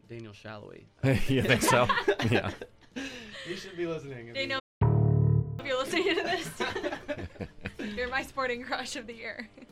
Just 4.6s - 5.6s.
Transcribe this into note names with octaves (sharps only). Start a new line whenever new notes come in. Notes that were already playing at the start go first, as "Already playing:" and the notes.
D1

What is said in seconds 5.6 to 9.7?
if you're listening to this. you're my sporting crush of the year.